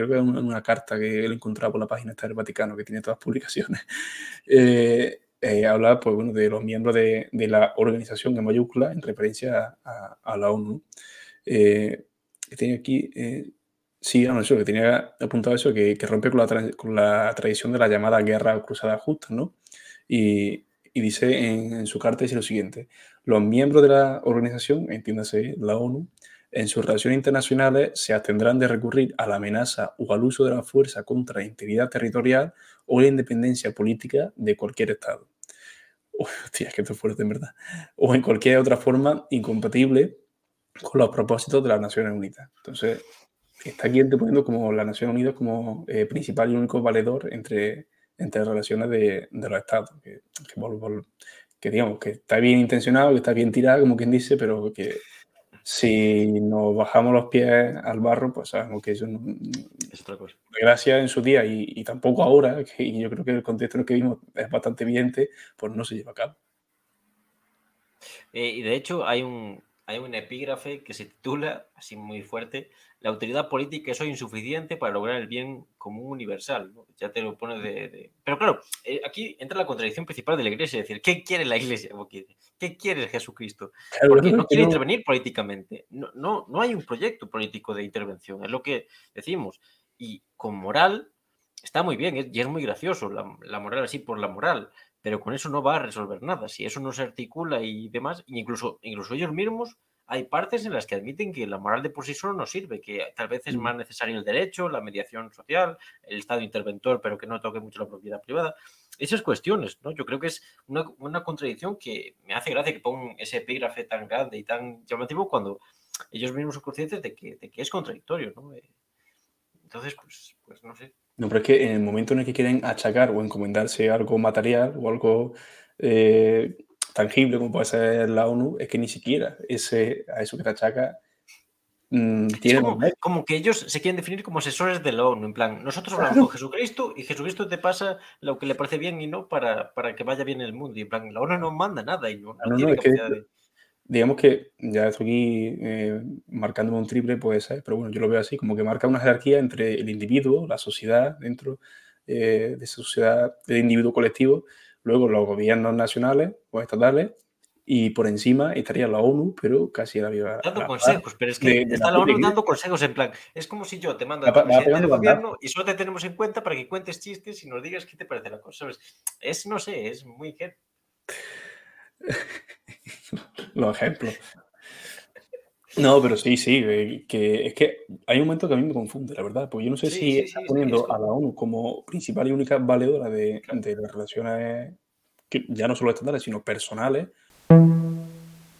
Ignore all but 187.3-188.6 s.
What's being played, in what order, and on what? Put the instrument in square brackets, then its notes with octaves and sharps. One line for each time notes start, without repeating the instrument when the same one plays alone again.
[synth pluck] E3